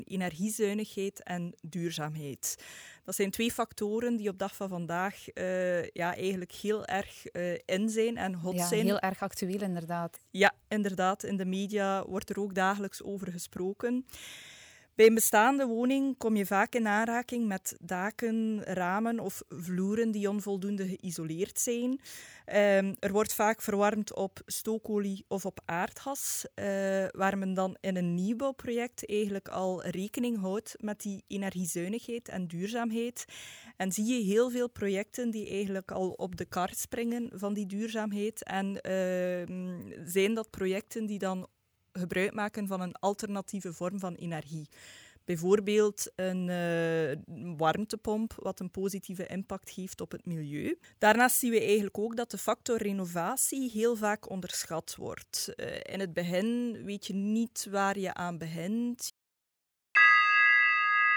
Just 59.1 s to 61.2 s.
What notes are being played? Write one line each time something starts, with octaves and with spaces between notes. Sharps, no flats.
D#6 G#6 B6 C7 E7